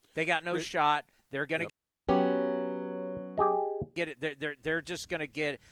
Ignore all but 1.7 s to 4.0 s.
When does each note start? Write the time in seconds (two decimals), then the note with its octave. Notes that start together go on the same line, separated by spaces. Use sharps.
2.09 F#3 B3 C#4 G4
3.38 G4 G#4 D#5